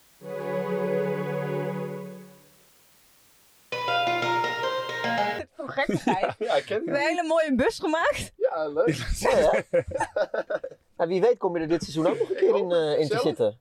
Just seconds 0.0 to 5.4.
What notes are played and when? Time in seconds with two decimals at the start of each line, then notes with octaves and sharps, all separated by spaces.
0.18 D3 F#3 G#4 B4 C#5
3.72 B4
3.88 F5
4.07 F4
4.22 A#4
4.44 A#4
4.63 C5
4.89 A#4
5.04 A#3
5.18 G#3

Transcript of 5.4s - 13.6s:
dit voor gekkigheid? Ja, ik ken We hebben een hele mooie bus gemaakt. Ja, leuk. Nou, wie weet kom je er dit seizoen ook nog een keer in, eh, in te zitten.